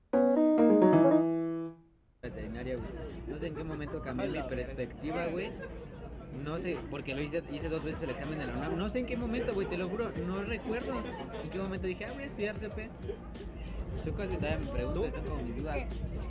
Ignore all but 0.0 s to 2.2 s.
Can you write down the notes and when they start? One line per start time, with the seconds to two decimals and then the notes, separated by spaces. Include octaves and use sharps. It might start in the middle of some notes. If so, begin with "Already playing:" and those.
0.13 B3 C#4
0.36 D#4
0.58 A#3 D#4
0.69 G#3
0.82 F#3
0.93 E3
1.04 C#4
1.11 D#4